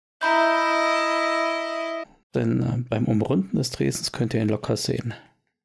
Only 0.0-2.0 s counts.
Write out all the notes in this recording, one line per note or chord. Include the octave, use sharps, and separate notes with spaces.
E4 D#5 A#5 B5 G6